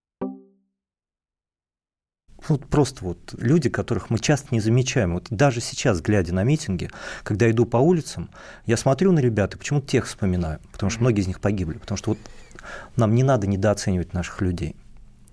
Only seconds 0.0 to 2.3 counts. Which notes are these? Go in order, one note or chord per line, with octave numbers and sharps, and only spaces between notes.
G3 C4 G4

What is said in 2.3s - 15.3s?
вот просто вот люди, которых мы часто не замечаем. Вот даже сейчас, глядя на митинги, когда иду по улицам, я смотрю на ребят и почему-то тех вспоминаю, потому что многие из них погибли, потому что вот нам не надо недооценивать наших людей.